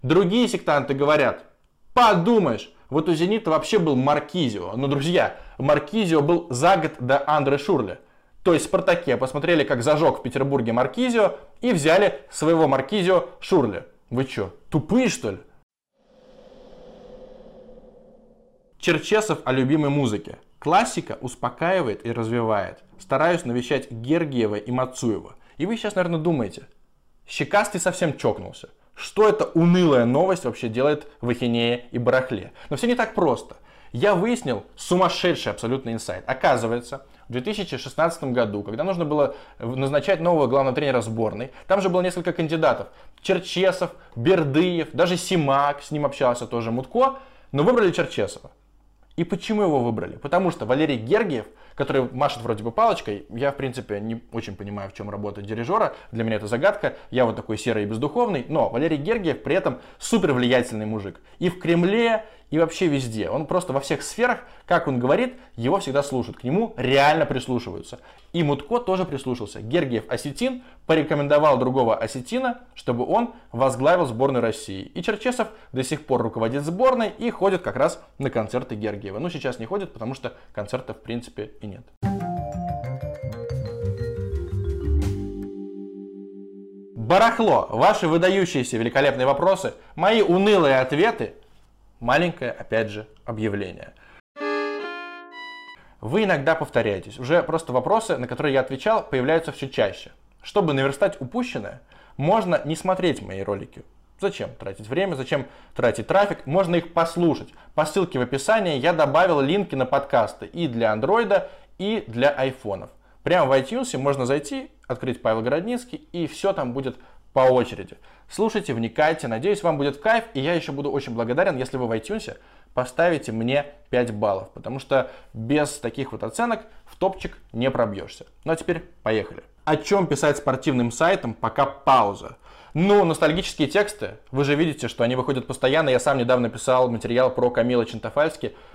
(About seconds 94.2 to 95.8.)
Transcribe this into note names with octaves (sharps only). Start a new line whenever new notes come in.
D4 G#4
F4
B5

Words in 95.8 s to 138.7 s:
Вы иногда повторяетесь. Уже просто вопросы, на которые я отвечал, появляются все чаще. Чтобы наверстать упущенное, можно не смотреть мои ролики. Зачем тратить время, зачем тратить трафик? Можно их послушать. По ссылке в описании я добавил линки на подкасты и для андроида, и для айфонов. Прямо в iTunes можно зайти, открыть Павел Городницкий, и все там будет по очереди. Слушайте, вникайте, надеюсь, вам будет кайф, и я еще буду очень благодарен, если вы в iTunes поставите мне 5 баллов, потому что без таких вот оценок в топчик не пробьешься. Ну а теперь поехали. О чем писать спортивным сайтам, пока пауза. Ну, ностальгические тексты, вы же видите, что они выходят постоянно. Я сам недавно писал материал про Камила Чентофальски.